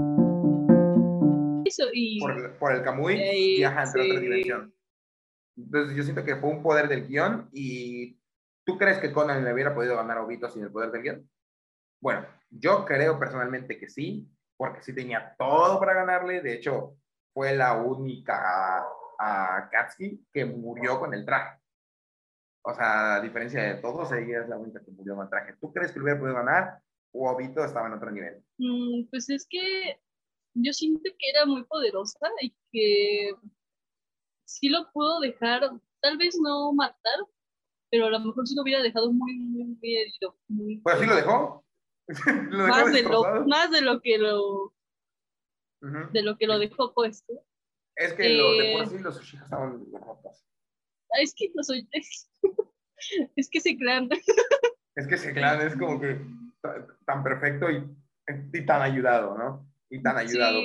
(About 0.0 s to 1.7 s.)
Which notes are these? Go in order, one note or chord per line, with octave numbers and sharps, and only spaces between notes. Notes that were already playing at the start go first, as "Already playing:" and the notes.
Already playing: D3
F3
D3
F3
F3
D3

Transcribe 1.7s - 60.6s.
hizo. Y... Por, el, por el Kamui viaja entre otra dimensión. Entonces yo siento que fue un poder del guion y ¿tú crees que Conan le hubiera podido ganar a Obito sin el poder del guion? Bueno, yo creo personalmente que sí, porque sí tenía todo para ganarle. De hecho, fue la única a Katsuki que murió con el traje. O sea, a diferencia de todos, ella es la única que murió con el traje. ¿Tú crees que lo hubiera podido ganar o Obito estaba en otro nivel? Mm, pues es que yo siento que era muy poderosa y que sí lo pudo dejar, tal vez no matar, pero a lo mejor sí lo hubiera dejado muy, muy, muy herido. pues sí lo dejó. más, de lo, más de lo que lo de lo que lo dejó puesto. Es que lo de por eh, sí los Uchiha estaban rotos. Es que no soy. Es, que ese clan. Es que ese clan es como que tan perfecto y, y tan ayudado, ¿no? Y tan ayudado.